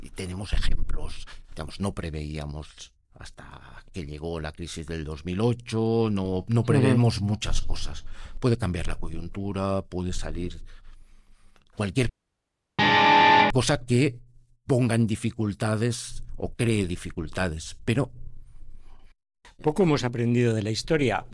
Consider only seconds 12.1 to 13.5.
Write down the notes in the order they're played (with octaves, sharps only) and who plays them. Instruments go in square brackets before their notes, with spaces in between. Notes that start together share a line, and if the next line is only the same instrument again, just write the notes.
[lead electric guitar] G#3 D4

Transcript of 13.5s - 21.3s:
cosa que ponga en dificultades o cree dificultades, pero poco hemos aprendido de la historia.